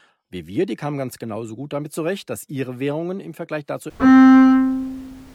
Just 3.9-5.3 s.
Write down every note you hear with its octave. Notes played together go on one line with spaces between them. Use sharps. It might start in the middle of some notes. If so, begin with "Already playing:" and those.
C4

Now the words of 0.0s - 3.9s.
wie wir, die kamen ganz genauso gut damit zurecht, dass ihre Währungen im Vergleich dazu